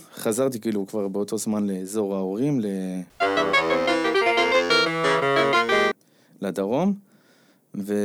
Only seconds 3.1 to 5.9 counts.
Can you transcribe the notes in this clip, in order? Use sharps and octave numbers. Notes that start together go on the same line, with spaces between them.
G2 F5
E2 E5
E2 C#5
C4 C#5
E3 F4
A#3 G4
G4
A#3
F4
F2 F4
F2 C5
E3 A#4
E3
C#3
C#3
A#2 E4
A#2 F4
G#3 G4